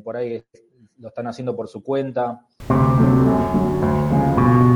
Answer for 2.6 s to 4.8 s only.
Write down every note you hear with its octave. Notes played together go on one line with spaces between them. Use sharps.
D2 C3
D3 F#3 A3 C4
F#2
D3 F#3
D2
C#3 F3 G#3
G2 B2